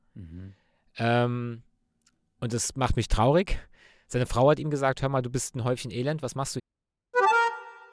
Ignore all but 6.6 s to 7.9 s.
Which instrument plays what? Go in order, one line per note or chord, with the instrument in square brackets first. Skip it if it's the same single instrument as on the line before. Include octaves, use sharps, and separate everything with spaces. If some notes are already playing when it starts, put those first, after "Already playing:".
[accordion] B4
G4
A5
A#4